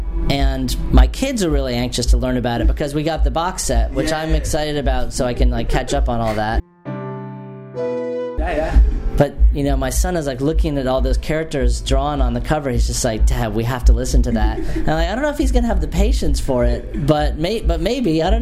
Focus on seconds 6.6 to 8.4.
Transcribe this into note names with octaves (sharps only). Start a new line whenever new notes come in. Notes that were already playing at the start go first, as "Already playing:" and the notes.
Already playing: F3
C3 G3 D4
B2 B3 E4 B4